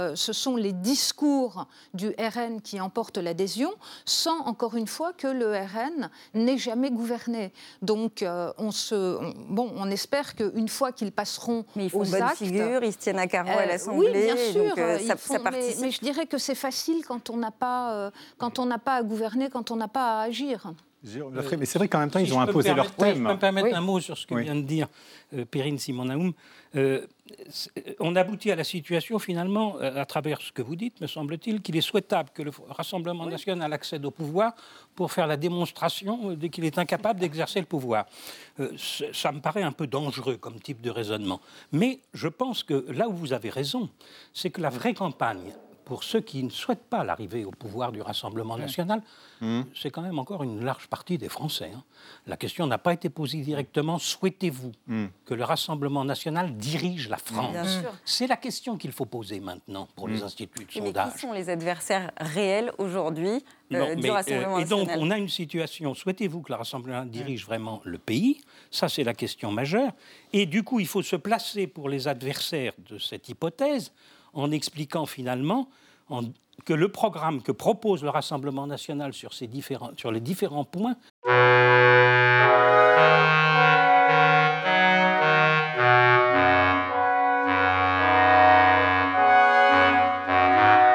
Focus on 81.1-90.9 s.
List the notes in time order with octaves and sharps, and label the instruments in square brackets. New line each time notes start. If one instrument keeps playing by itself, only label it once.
[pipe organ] B2 [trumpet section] C#4 F#4 B4
[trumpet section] C#4 G#4 B4 D#5 F#5
[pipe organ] D#3
[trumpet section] C#4 B4 F#5
[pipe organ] D#3
[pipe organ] F#3 [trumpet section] D#4 F#4 D#5 F#5
[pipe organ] D#3
[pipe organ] B2 [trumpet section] B3 F#4 D#5 F#5
[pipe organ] F#2
[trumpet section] C#4 B4 F#5
[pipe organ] F#2
[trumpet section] D#4 B4 D#5 F#5
B3 G#4 C#5 F#5
[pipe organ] F#2
[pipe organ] F#2 [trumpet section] B3 F#4 D#5 F#5
[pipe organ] G#2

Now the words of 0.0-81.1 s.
ce sont les discours du RN qui emportent l'adhésion, sans encore une fois que le RN n'ait jamais gouverné. Donc, on, se, bon, on espère qu'une fois qu'ils passeront mais ils font aux bonne actes, figure, ils se tiennent à carreau à Oui, bien sûr. Donc, ça, mais, mais, je dirais que c'est facile quand on a pas, euh, quand on n'a pas à gouverner, quand on n'a pas à agir. Mais c'est vrai qu'en même temps, ils ont imposé leur thème. je peux me permettre un mot sur ce que vient de dire euh, Perrine Simon-Naoum. Euh, on aboutit à la situation, finalement, à travers ce que vous dites, me semble-t-il, qu'il est souhaitable que le Rassemblement national accède au pouvoir pour faire la démonstration qu'il est incapable d'exercer le pouvoir. ça me paraît un peu dangereux comme type de raisonnement. Mais je pense que là où vous avez raison, c'est que la vraie campagne pour ceux qui ne souhaitent pas l'arrivée au pouvoir du Rassemblement national, mmh. c'est quand même encore une large partie des Français. Hein. La question n'a pas été posée directement. Souhaitez-vous mmh. que le Rassemblement national dirige la France? C'est la question qu'il faut poser maintenant pour les mmh. instituts de sondage. Mais qui sont les adversaires réels aujourd'hui euh, du Rassemblement national Et donc, on a une situation. Souhaitez-vous que le Rassemblement dirige vraiment le pays? Ça, c'est la question majeure. Et du coup, il faut se placer pour les adversaires de cette hypothèse en expliquant finalement que le programme que propose le Rassemblement national sur, ces différents, sur les différents points